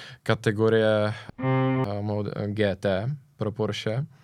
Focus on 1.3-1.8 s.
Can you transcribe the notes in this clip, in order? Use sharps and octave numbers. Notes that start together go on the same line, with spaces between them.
C3